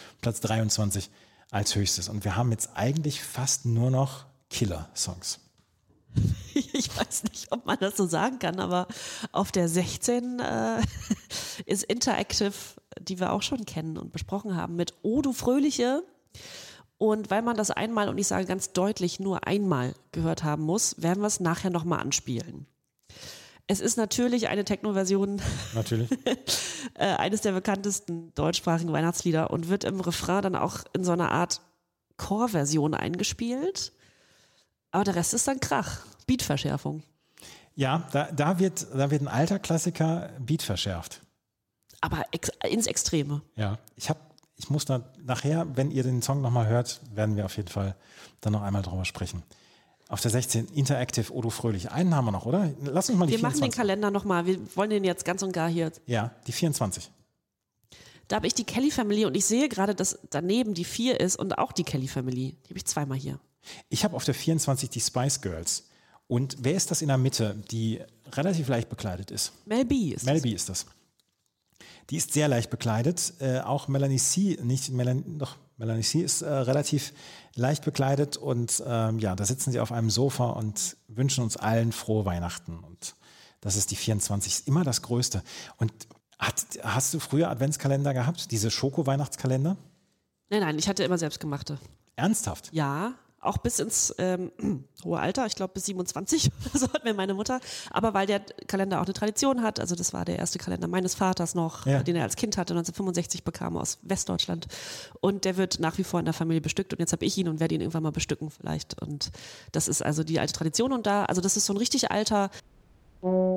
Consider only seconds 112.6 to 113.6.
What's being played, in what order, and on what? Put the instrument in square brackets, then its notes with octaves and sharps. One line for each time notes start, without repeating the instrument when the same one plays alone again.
[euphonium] F#3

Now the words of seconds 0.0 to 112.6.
Platz 23 als höchstes. Und wir haben jetzt eigentlich fast nur noch Killer-Songs. Ich weiß nicht, ob man das so sagen kann, aber auf der 16 äh, ist Interactive, die wir auch schon kennen und besprochen haben, mit Oh du Fröhliche. Und weil man das einmal, und ich sage ganz deutlich, nur einmal gehört haben muss, werden wir es nachher nochmal anspielen. Es ist natürlich eine Techno-Version Natürlich. äh, eines der bekanntesten deutschsprachigen Weihnachtslieder und wird im Refrain dann auch in so einer Art Chorversion eingespielt. Aber der Rest ist dann Krach. Beatverschärfung. Ja, da, da, wird, da wird ein alter Klassiker Beat verschärft. Aber ex ins Extreme. Ja, ich habe, ich muss da nachher, wenn ihr den Song nochmal hört, werden wir auf jeden Fall dann noch einmal drüber sprechen. Auf der 16 Interactive Odo Fröhlich. Einen haben wir noch, oder? Lass uns mal die Wir machen den 24. Kalender nochmal. Wir wollen den jetzt ganz und gar hier. Ja, die 24. Da habe ich die Kelly Family und ich sehe gerade, dass daneben die vier ist und auch die Kelly Family. Die habe ich zweimal hier. Ich habe auf der 24 die Spice Girls. Und wer ist das in der Mitte, die relativ leicht bekleidet ist? Mel B ist Mel B ist das. Die ist sehr leicht bekleidet. Äh, auch Melanie C, nicht Melanie, doch, Melanie C ist äh, relativ leicht bekleidet und ähm, ja, da sitzen sie auf einem Sofa und wünschen uns allen frohe Weihnachten. Und das ist die 24, ist immer das Größte. Und hat, hast du früher Adventskalender gehabt? Diese Schoko-Weihnachtskalender? Nein, nein, ich hatte immer selbstgemachte. Ernsthaft? Ja, auch bis ins ähm, hohe Alter, ich glaube bis 27, so hat mir meine Mutter. Aber weil der Kalender auch eine Tradition hat, also das war der erste Kalender meines Vaters noch, Ja. den er als Kind hatte, 1965 bekam aus Westdeutschland. Und der wird nach wie vor in der Familie bestückt und jetzt habe ich ihn und werde ihn irgendwann mal bestücken vielleicht. Und das ist also die alte Tradition und da, also das ist so ein richtig alter